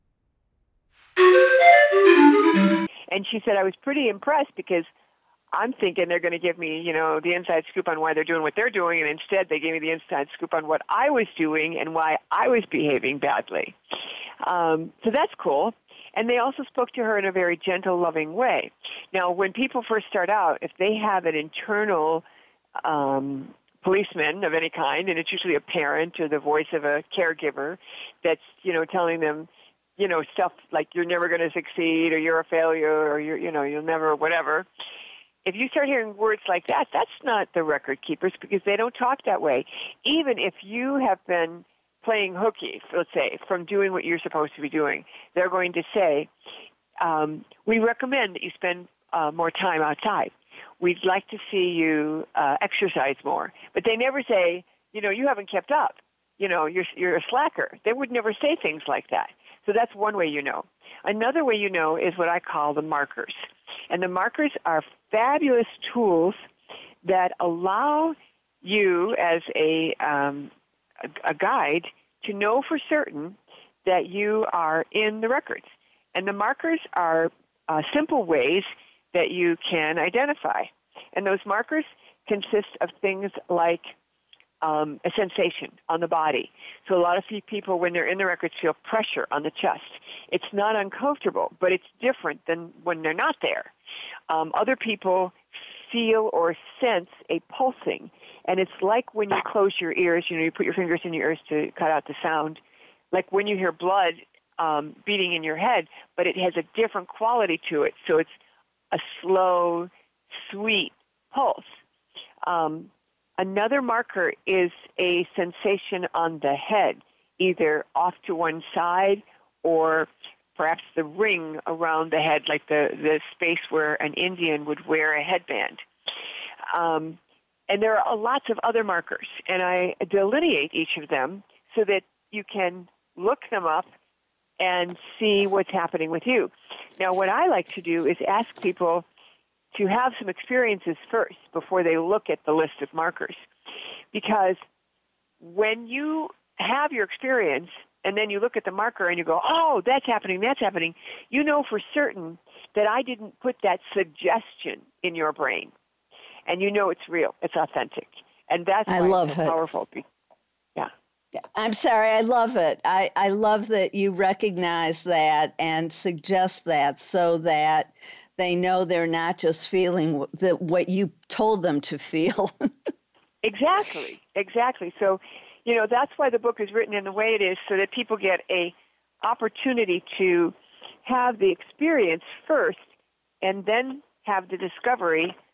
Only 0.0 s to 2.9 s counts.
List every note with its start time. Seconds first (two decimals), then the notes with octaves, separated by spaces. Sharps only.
1.17 F#4
1.33 C5
1.47 C5
1.60 F5
1.72 D5
1.92 G4
2.05 F4
2.16 D4
2.32 G#4
2.43 E4
2.55 G3
2.69 E4